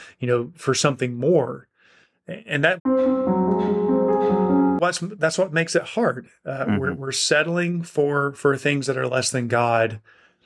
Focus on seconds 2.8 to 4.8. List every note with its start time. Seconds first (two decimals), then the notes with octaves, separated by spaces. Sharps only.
2.85 C4
3.06 C4
3.27 F#3
3.48 G#3
3.67 G#3
3.88 C4
4.08 G#4
4.29 F#3
4.49 C#4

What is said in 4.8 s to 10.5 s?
what's that's what makes it hard. Uh, mm-hmm. We're we're settling for for things that are less than God,